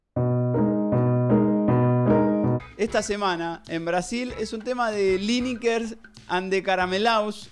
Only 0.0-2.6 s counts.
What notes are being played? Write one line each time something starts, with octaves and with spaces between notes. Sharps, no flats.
B2
G#3 D#4 A#4
B2
G#3 D#4 A#4
B2
G#3 D#4 A#4
B2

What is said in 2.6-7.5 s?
esta semana en Brasil. Es un tema de Lineker and the Caramelaus.